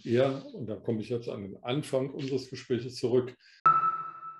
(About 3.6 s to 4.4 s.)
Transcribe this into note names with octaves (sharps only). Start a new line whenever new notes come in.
E6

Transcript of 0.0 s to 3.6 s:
Er, und da komme ich jetzt an den Anfang unseres Gesprächs zurück,